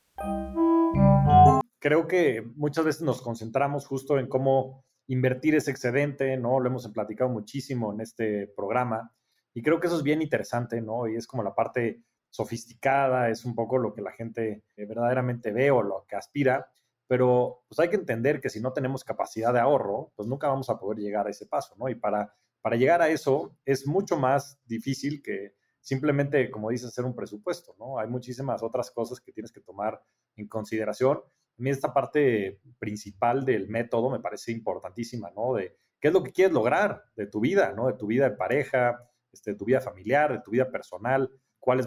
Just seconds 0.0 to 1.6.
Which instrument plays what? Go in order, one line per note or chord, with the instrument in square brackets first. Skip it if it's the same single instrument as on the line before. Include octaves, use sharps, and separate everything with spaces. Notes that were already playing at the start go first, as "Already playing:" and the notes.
[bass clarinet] C2 [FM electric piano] D#5 G5
[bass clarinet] E4
[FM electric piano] B1 C#3 [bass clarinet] G3
[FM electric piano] F#2 G3 [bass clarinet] D3
[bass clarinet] C4 [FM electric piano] G#4 E5 C6